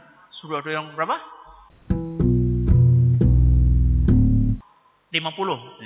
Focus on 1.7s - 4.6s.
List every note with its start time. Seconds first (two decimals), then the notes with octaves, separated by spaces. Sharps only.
1.90 E3
2.20 B1 F4
2.68 F2 B2
3.21 B1 E2
4.08 D1 G#2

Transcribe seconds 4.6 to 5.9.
50.